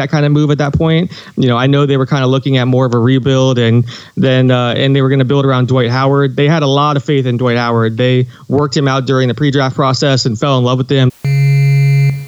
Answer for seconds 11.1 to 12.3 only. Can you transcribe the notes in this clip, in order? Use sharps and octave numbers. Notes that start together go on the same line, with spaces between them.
C#3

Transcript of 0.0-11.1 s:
that kind of move at that point. You know, I know they were kind of looking at more of a rebuild and then uh, and they were going to build around Dwight Howard. They had a lot of faith in Dwight Howard. They worked him out during the pre-draft process and fell in love with him.